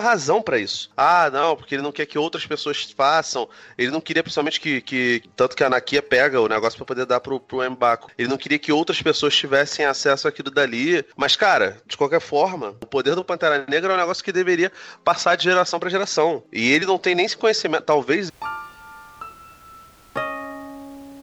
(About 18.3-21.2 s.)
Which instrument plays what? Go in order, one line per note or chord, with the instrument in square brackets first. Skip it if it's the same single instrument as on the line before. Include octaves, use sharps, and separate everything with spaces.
[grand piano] A5 D6 F6
E6
[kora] C#4 D#5